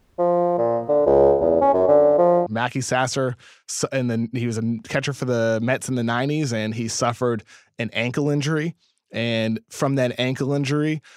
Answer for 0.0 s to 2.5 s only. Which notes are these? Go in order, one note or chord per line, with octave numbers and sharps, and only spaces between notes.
F3
A#2
D3
C#2
E2
C#4
F#2
D3
F3